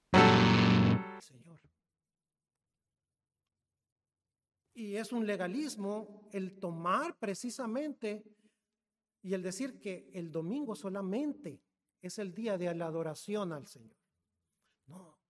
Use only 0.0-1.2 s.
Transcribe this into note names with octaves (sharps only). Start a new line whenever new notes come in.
F#2 A#2 F#3 G3 A4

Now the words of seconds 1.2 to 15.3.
Señor. Y es un legalismo el tomar precisamente y el decir que el domingo solamente es el día de la adoración al Señor. No,